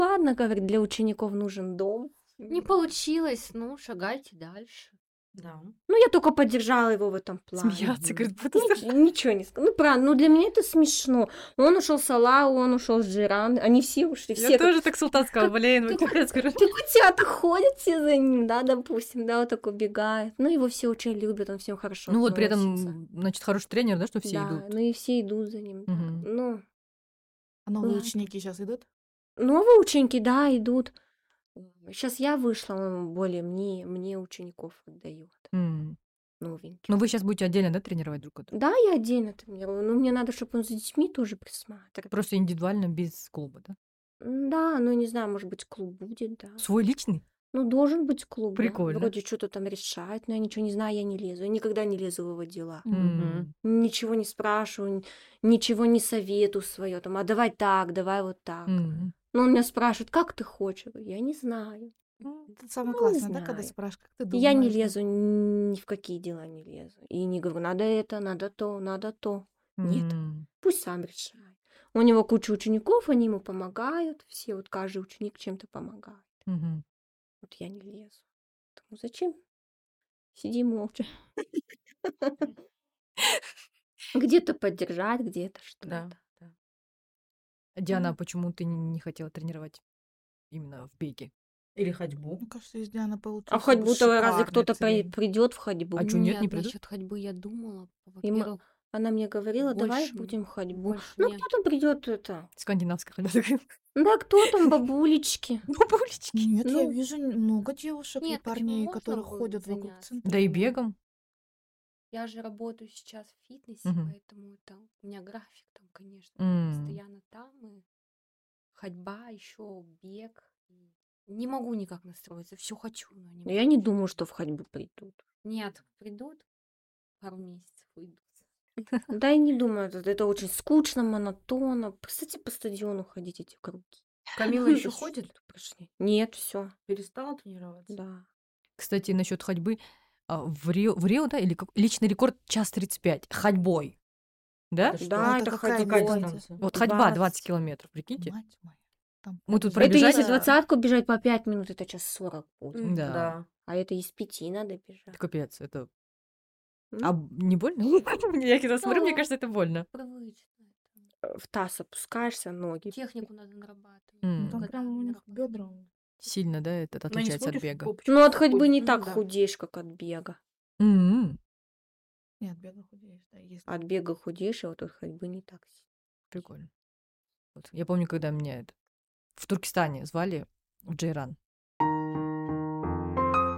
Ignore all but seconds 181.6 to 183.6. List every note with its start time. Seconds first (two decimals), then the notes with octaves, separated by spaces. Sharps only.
181.80 D#3 A#5
182.15 D#3
182.49 D#3
182.83 F2
183.17 C4 C6
183.34 D#6